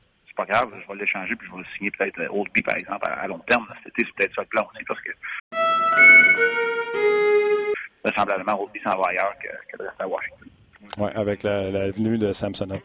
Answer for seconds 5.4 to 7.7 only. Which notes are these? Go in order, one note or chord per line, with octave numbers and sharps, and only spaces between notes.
E5
F#6 C#7
A#4
G#4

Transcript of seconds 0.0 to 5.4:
c'est pas grave, je vais l'échanger puis je vais le signer peut-être euh, Oldby, par exemple, à, long terme. Cet c'est peut-être ça le plan aussi parce que,